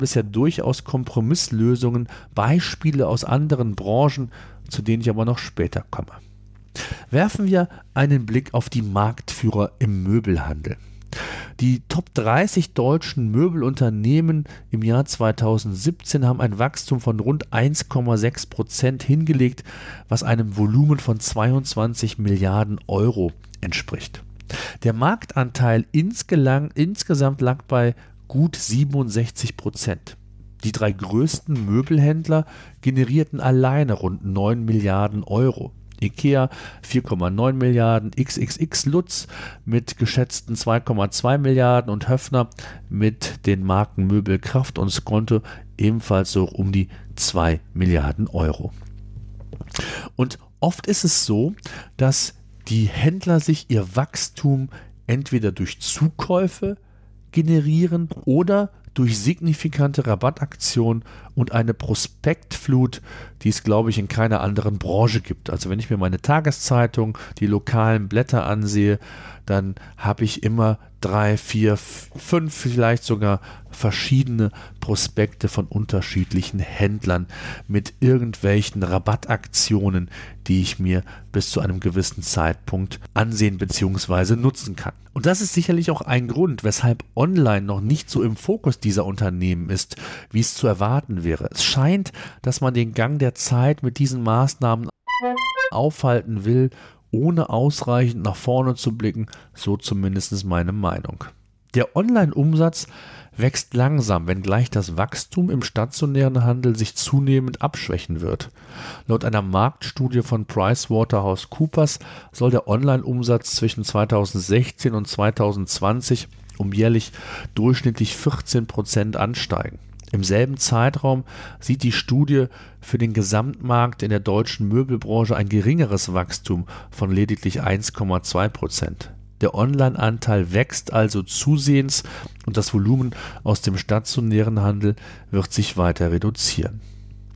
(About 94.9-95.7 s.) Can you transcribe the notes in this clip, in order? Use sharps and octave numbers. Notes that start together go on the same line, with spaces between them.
B5
B3
C6
C5